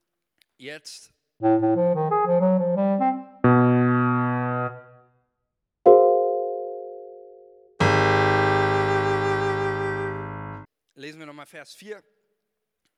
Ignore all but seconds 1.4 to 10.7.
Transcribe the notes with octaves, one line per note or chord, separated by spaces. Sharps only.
A2
A2
F3
D#3
G#4
F3
F#3
F3
G3
C4
B2
F#4 G#4 A#4 C5 F5
G#1 G4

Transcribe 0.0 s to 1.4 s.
jetzt